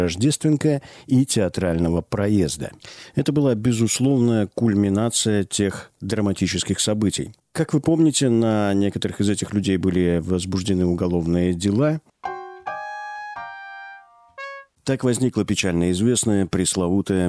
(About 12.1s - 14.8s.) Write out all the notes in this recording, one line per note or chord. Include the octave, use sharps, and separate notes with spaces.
F#4 G5 C6
D#5 G5 G#5 D6
F5 G5 A#5 D6
C#5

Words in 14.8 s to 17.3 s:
Так возникло печально известное пресловутое